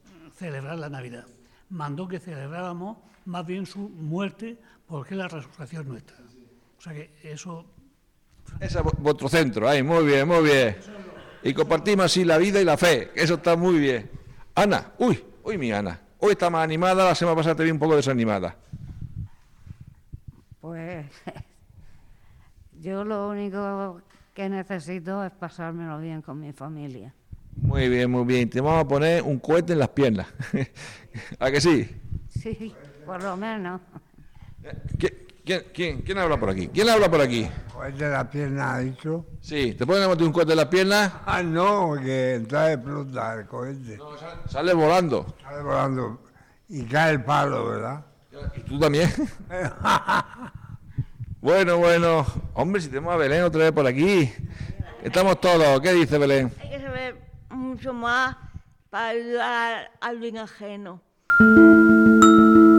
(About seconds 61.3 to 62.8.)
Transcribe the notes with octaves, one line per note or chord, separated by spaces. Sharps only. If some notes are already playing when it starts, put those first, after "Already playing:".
Already playing: F6
A3
E4
E4
A3
A3
E4 E6
A3
E4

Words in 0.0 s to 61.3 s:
celebrar la Navidad, mandó que celebráramos más bien su muerte, porque la resurrección nuestra. O sea que eso Ese es vu- vuestro centro, ahí, muy bien, muy bien. Y compartimos así la vida y la fe, que eso está muy bien. Ana, uy, uy, mi Ana, hoy está más animada, la semana pasada te vi un poco desanimada. Pues yo lo único que necesito es pasármelo bien con mi familia. Muy bien, muy bien. Te vamos a poner un cohete en las piernas. ¿A que sí? Sí, por lo menos. ¿Qui- ¿Quién, quién, quién habla por aquí? ¿Quién habla por aquí? De la pierna ha dicho. Sí, ¿te pueden meter un cohete en las piernas? Ah, no, que entonces explota el cohete. Sale volando. Sale volando y cae el palo, ¿verdad? ¿Y tú también? bueno, bueno. Hombre, si tenemos a Belén otra vez por aquí. Estamos todos. ¿Qué dice Belén? Hay que saber mucho más para ayudar al bien ajeno.